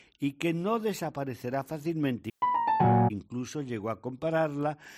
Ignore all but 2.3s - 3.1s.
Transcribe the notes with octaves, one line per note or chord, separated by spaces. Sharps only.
B5
A#5
A5
A#2 F#3 F#5 G#5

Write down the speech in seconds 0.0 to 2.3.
y que no desaparecerá fácilmente.